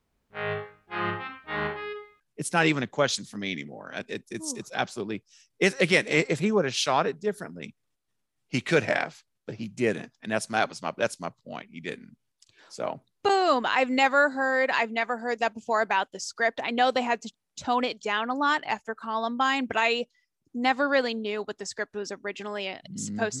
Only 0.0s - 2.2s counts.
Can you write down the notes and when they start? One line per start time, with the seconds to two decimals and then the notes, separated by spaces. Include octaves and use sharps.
0.32 G#2 D#3 G#3
0.89 G#2 F3 G#3 G#4
1.18 C4
1.46 D#2 D#3 G#3 D#4
1.75 G#4